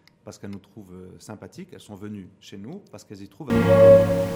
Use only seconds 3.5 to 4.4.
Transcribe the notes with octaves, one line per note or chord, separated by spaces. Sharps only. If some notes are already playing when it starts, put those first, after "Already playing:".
Already playing: G#2 F3 A#3 C#4
C#5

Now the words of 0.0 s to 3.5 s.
parce qu'elles nous trouvent euh, sympathiques, elles sont venues chez nous parce qu'elles y trouvent